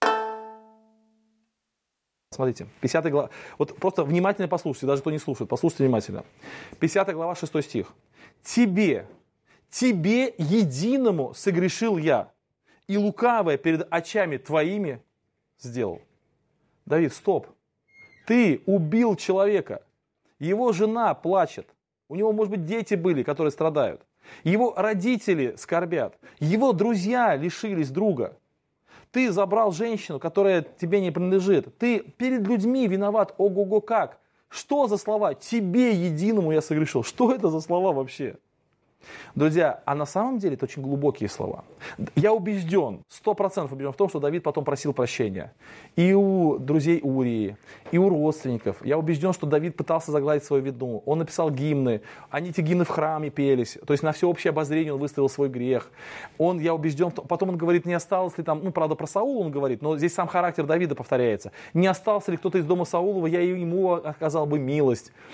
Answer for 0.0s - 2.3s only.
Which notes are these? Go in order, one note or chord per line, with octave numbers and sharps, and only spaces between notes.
A3 A4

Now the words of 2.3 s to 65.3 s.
смотрите. 50 глава. Вот просто внимательно послушайте, даже кто не слушает, послушайте внимательно. 50 глава, 6 стих. «Тебе, тебе единому согрешил я, и лукавое перед очами твоими сделал». Давид, стоп. Ты убил человека. Его жена плачет. У него, может быть, дети были, которые страдают. Его родители скорбят. Его друзья лишились друга. Ты забрал женщину, которая тебе не принадлежит. Ты перед людьми виноват. Ого-го как. Что за слова? Тебе единому я согрешил. Что это за слова вообще? Друзья, а на самом деле это очень глубокие слова. Я убежден, сто процентов убежден в том, что Давид потом просил прощения. И у друзей Урии, и у родственников. Я убежден, что Давид пытался загладить свою вину. Он написал гимны, они эти гимны в храме пелись. То есть на всеобщее обозрение он выставил свой грех. Он, я убежден, потом он говорит, не осталось ли там, ну правда про Саула он говорит, но здесь сам характер Давида повторяется. Не остался ли кто-то из дома Саулова, я ему оказал бы милость.